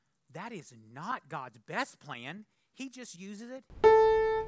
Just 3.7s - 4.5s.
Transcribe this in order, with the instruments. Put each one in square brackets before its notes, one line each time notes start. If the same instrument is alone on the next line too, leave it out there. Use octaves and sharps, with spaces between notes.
[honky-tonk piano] A4